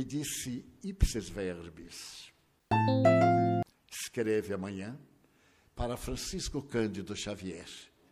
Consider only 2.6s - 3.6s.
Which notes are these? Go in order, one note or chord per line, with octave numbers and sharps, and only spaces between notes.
A2 A5
C4
F3 E5
F4 F5
A2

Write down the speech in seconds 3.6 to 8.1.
Escreve amanhã para Francisco Cândido Xavier